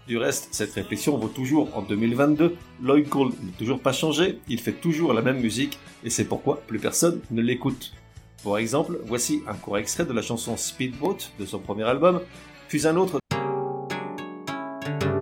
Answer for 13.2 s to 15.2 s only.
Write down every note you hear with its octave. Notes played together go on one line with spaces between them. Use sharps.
C#3 G3 A#3 C4 C#4 G#4
F#3 G#3 D4 G#4 G#5
C#5
C#4 E4
D3 C#5
G2 C#3 A3 D4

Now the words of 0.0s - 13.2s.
Du reste, cette réflexion vaut toujours en 2022. Lloyd Cole n'a toujours pas changé, il fait toujours la même musique et c'est pourquoi plus personne ne l'écoute. Pour exemple, voici un court extrait de la chanson Speedboat de son premier album, puis un autre